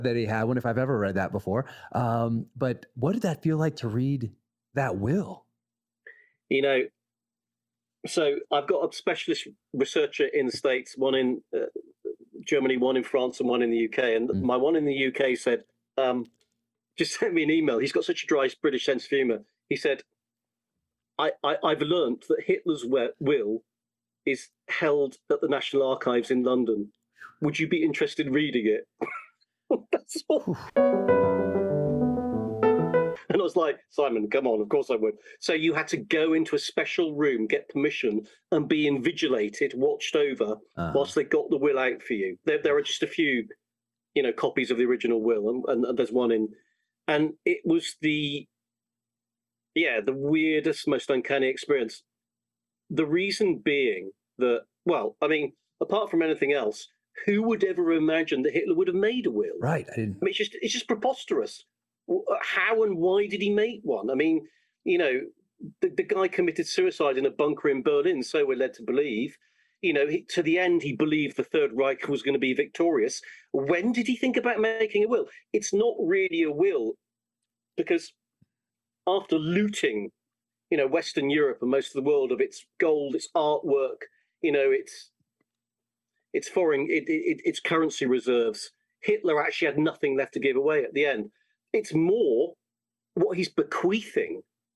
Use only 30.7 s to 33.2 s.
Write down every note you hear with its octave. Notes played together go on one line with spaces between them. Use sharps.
B3 C#5
G3
F#2 B4
F#2
G3
G3
D3
E2
B3
B3
A2
A2
B3 A4
E3 A4
B4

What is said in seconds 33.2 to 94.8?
And I was like, Simon, come on, of course I would. So you had to go into a special room, get permission, and be invigilated, watched over, uh-huh. whilst they got the will out for you. There, there are just a few you know copies of the original will, and, and there's one in, and it was the yeah the weirdest, most uncanny experience. The reason being that well, I mean, apart from anything else, who would ever imagine that Hitler would have made a will? Right. I didn't. I mean, it's just it's just preposterous. How and why did he make one? I mean, you know, the, the guy committed suicide in a bunker in Berlin, so we're led to believe you know, he, to the end, he believed the Third Reich was going to be victorious. When did he think about making a will? It's not really a will because after looting, you know, Western Europe and most of the world of its gold, its artwork, you know, its its foreign, it, it, its currency reserves, Hitler actually had nothing left to give away at the end. It's more what he's bequeathing